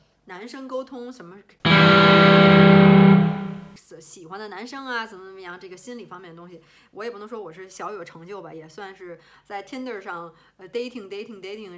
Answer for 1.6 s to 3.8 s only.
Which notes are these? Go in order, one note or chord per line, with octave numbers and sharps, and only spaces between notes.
E3 G3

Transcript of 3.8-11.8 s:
喜欢的男生啊，怎么怎么样？这个心理方面的东西，我也不能说我是小有成就吧，也算是在 Tinder 上呃 dating dating dating。